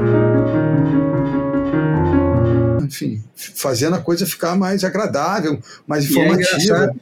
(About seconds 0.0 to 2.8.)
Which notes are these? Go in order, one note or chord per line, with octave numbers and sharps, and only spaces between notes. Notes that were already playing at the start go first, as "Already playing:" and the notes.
Already playing: A#2 G#3
D#4
C#4
D#3
C#3
C#4
C#3
C#4
C#4
D#3
F2
C#4
A#2
C#4